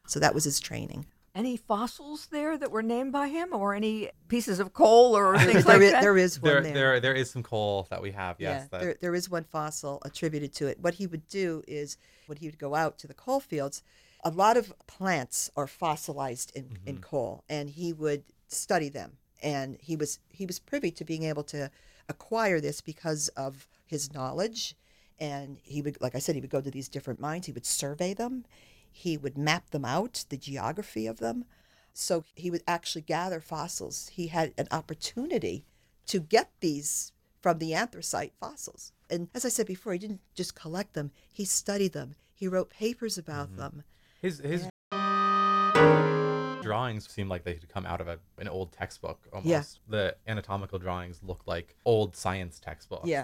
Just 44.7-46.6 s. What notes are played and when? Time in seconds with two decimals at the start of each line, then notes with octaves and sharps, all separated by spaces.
44.92 G3 D#5
45.75 D#3 C4 D4 G#4 A#4 B4 C#5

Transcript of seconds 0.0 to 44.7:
So that was his training any fossils there that were named by him, or any pieces of coal or things like is, that? There is one there, there. There, there is some coal that we have. Yes, yeah, that... there, there is one fossil attributed to it. What he would do is when he would go out to the coal fields, a lot of plants are fossilized in, mm-hmm. in coal, and he would study them. And he was he was privy to being able to acquire this because of his knowledge. And he would, like I said, he would go to these different mines. He would survey them he would map them out, the geography of them. So he would actually gather fossils. He had an opportunity to get these from the anthracite fossils. And as I said before, he didn't just collect them, he studied them. He wrote papers about Mm-hmm. them. His his Yeah.